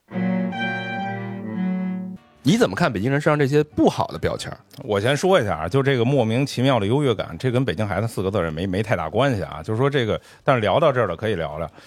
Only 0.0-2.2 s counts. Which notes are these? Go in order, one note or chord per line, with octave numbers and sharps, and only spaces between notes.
A#2 F#3
A#2 F#3 G5
A#2 G3
A2 F#3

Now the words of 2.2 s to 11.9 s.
你怎么看北京人身上这些不好的标签儿？我先说一下啊，就这个莫名其妙的优越感，这跟北京孩子四个字也没没太大关系啊。就是说这个，但是聊到这儿了，可以聊聊。